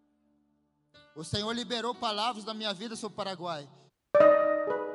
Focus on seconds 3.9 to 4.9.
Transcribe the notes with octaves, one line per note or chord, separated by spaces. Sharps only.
D5
D#4 D#5
G#4 B4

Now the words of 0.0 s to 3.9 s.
O Senhor liberou palavras da minha vida sobre o Paraguai.